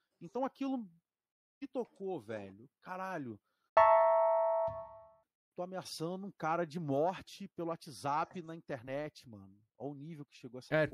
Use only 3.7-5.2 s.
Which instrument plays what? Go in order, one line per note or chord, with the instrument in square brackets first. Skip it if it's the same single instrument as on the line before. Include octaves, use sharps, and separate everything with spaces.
[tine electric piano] E5 A5 A#5 C#6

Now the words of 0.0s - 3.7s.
Então aquilo me tocou, velho. Caralho,